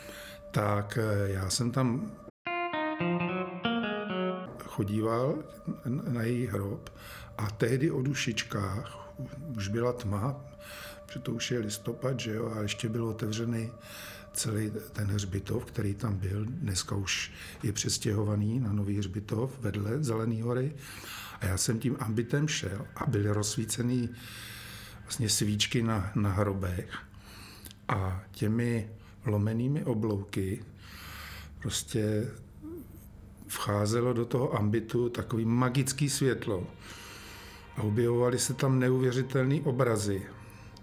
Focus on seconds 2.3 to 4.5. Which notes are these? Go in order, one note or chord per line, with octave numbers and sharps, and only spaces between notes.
F4
D#4
F3
F3
F#3
A#3
G#3
F#3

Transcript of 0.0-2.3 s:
tak eh, já jsem tam